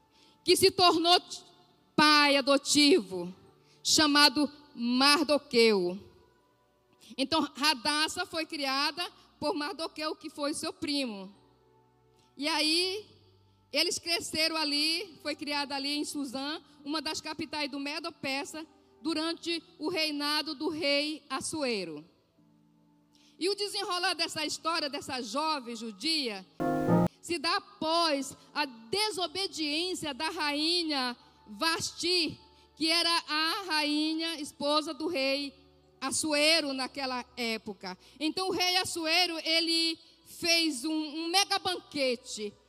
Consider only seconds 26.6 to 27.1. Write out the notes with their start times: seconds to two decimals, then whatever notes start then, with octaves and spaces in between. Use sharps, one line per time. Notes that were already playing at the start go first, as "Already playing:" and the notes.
Already playing: D#3 C4 F4
26.87 A#2 F3 D#4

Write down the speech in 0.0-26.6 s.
que se tornou pai adotivo, chamado Mardoqueu. Então, Radassa foi criada por Mardoqueu, que foi seu primo. E aí, eles cresceram ali, foi criada ali em Suzã, uma das capitais do Medo-Persa, durante o reinado do rei Assuero. E o desenrolar dessa história, dessa jovem judia,